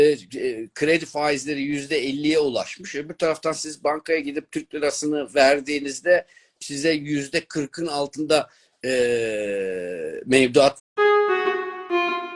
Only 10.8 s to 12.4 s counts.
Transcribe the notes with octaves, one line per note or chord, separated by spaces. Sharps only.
G#4
F#4
F4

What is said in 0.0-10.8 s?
e, kredi faizleri yüzde 50'ye ulaşmış. Öbür taraftan siz bankaya gidip Türk lirasını verdiğinizde size yüzde 40'ın altında e, mevduat